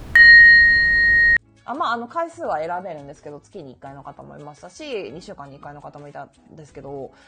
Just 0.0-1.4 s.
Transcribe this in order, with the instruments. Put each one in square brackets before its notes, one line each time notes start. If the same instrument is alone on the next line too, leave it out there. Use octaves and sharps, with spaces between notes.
[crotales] A#6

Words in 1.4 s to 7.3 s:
あまあ、あの、回数は選べるんですけど、月に1回の方もいましたし、2週間に1回の方もいたんですけど、